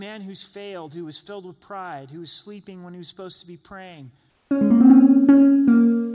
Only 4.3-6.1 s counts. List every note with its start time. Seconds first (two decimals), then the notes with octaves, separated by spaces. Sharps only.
4.51 C#4
4.61 G#3
4.70 A#3
4.80 C4
4.90 C#4
5.29 C#4
5.68 A#3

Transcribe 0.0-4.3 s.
man who's failed, who was filled with pride, who was sleeping when he was supposed to be praying,